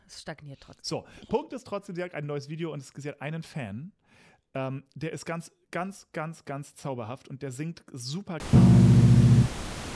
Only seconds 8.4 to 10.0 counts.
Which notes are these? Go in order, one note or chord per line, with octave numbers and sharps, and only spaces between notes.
C2 A#2 E3 F#3